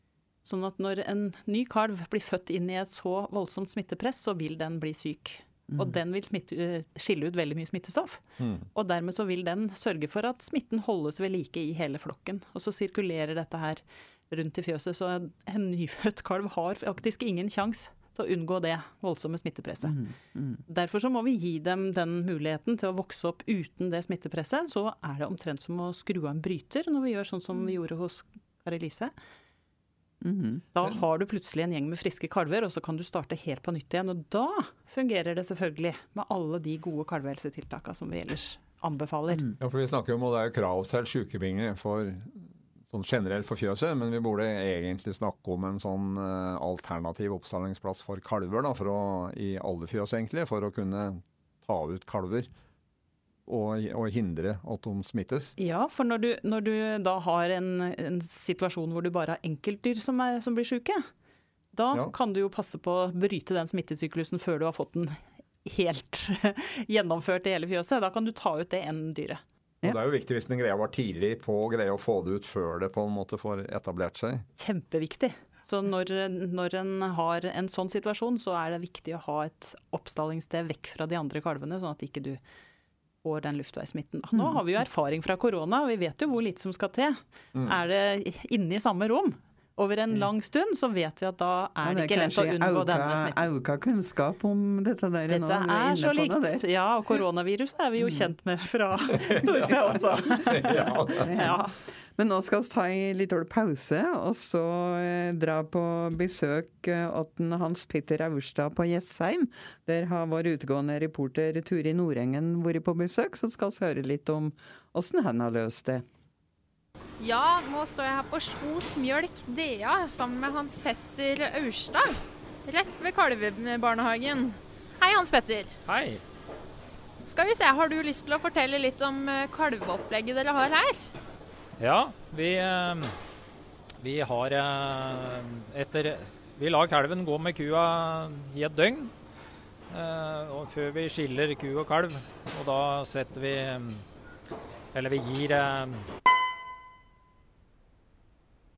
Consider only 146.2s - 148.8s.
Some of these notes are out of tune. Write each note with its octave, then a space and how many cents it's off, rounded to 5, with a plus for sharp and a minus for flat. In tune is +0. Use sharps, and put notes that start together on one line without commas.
B5 +45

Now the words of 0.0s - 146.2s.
Sånn at når en ny kalv blir født inn i et så voldsomt smittepress, så vil den bli syk. Mm. Og den vil smitte, eh, skille ut veldig mye smittestoff. Mm. Og dermed så vil den sørge for at smitten holdes ved like i hele flokken. Og så sirkulerer dette her rundt i fjøset. Så en nyfødt kalv har faktisk ingen sjanse til å unngå det voldsomme smittepresset. Mm, mm. Derfor så må vi gi dem den muligheten til å vokse opp uten det smittepresset. Så er det omtrent som å skru av en bryter når vi gjør sånn som vi gjorde hos Kari Lise. Mm. Da har du plutselig en gjeng med friske kalver, og så kan du starte helt på nytt igjen. Og da fungerer det selvfølgelig med alle de gode kalvehelsetiltakene som vi ellers anbefaler. Mm. Ja, for Vi snakker om og det er krav til sykebinger for sånn generelt for fjøset, men vi burde egentlig snakke om en sånn uh, alternativ oppstallingsplass for kalver da, for å, i alle fjøs, egentlig, for å kunne ta ut kalver og, og, hindre at de smittes. Ja, for når du, når du da har en, en, situasjon hvor du bare har enkeltdyr som, er, som blir syke, da ja. kan du jo passe på å bryte den smittesyklusen før du har fått den helt gjennomført i hele fjøset. Da kan du ta ut det ene dyret. Ja. Det er jo viktig hvis den greia var tidlig på å greie å få det ut før det på en måte får etablert seg. Kjempeviktig. Så når, når en har en sånn situasjon, så er det viktig å ha et oppstallingssted vekk fra de andre kalvene, sånn at ikke du får den luftveissmitten. Nå mm. har vi jo erfaring fra korona, og vi vet jo hvor lite som skal til. Mm. Er det inne i samme rom, over en lang stund, så vet vi at da er det, ikke lett å unngå auka, denne smitten. Auka kunnskap om dette der dette nå. Dette er så likt. Ja, og koronaviruset er vi jo mm. kjent med fra storfe også. ja. ja. Men nå skal vi ta en liten pause, og så eh, dra på besøk eh, til Hans Petter Aurstad på Jessheim. Der har vår utegående reporter Turi Nordengen vært på besøk, så skal vi høre litt om åssen han har løst det. Ja, nå står jeg her på Skos Mjølk DA sammen med Hans Petter Aurstad. Rett ved kalvebarnehagen. Hei, Hans Petter. Hei. Skal vi se, Har du lyst til å fortelle litt om eh, kalveopplegget dere har her? Ja, vi, eh, vi har eh, etter Vi lar kalven gå med kua i et døgn. Og før vi skiller ku og kalv. Og da setter vi Eller vi gir